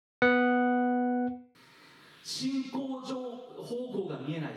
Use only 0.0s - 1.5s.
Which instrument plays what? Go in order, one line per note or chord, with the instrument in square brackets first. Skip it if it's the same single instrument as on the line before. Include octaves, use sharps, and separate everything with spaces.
[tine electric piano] B3 F#5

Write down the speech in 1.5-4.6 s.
進行上方向が見えない。